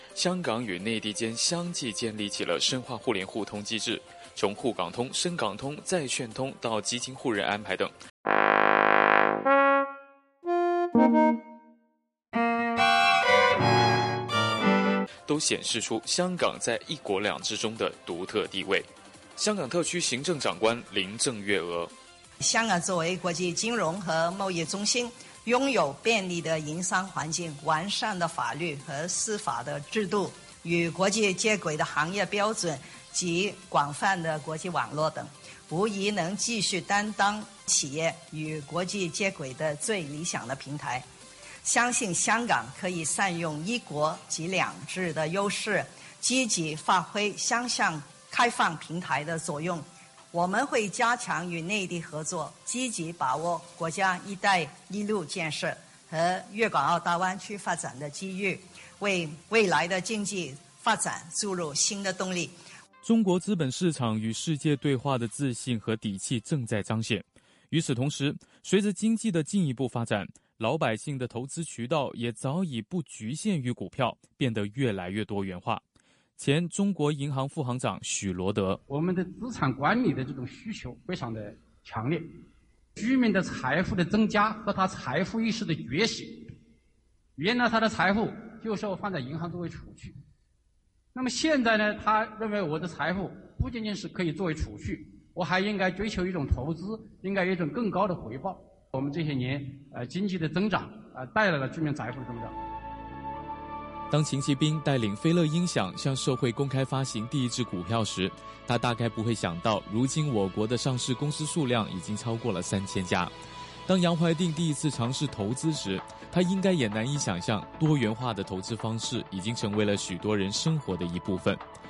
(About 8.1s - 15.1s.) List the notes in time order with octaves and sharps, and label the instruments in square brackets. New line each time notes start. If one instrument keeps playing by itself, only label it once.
[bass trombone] G#1
C#4
[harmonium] F4
[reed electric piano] A#3 [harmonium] C4 D#4
[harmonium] D#4
[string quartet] A#3
F5 G5 C#6 D6 E6 F#6
B4 C5 D5 F#5 B5
F#2 A#2 D3 F#4 G#5
A2 A#4 D5 D6
G3 B3 D4 A4 B4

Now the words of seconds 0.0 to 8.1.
香港与内地间相继建立起了深化互联互通机制。从沪港通、深港通、债券通到基金互认安排等，